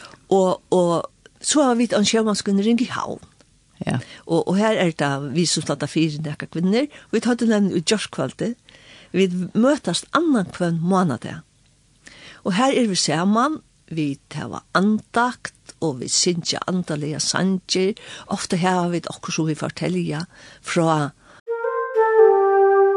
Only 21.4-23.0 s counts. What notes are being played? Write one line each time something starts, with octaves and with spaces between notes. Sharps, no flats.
A#4
C5
A4
G4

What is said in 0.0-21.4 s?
Og, og så har vi en sjømannskunnering i havn. Ja. Og, og her er det vi som stod av fire nekka kvinner, og vi tar til den utgjørskvalget. Vi møtes annan kvann måned Og her er vi sammen, vi tar andakt, og vi synger andalega sanger. Ofte her har vi okkur som vi forteller fra